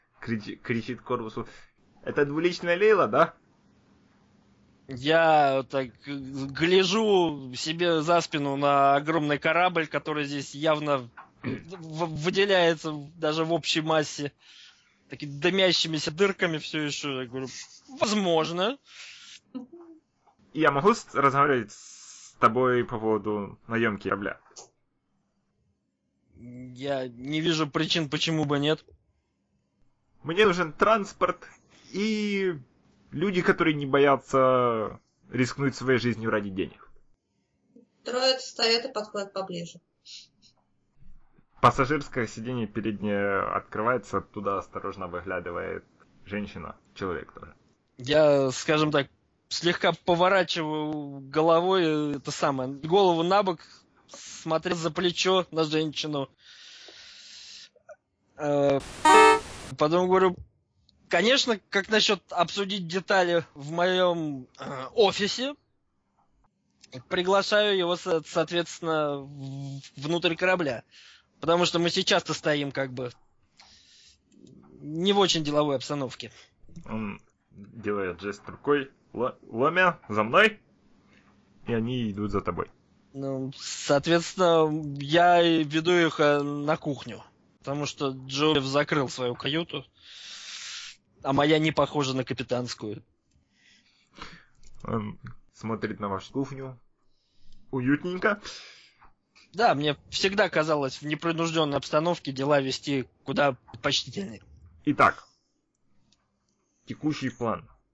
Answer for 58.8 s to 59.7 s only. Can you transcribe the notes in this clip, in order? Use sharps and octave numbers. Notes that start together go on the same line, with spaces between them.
D#4 G4 A4